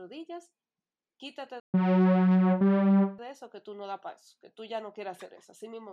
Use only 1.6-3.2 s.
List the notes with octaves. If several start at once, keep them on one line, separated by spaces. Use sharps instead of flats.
F#3
G3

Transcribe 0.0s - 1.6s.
rodillas, quítate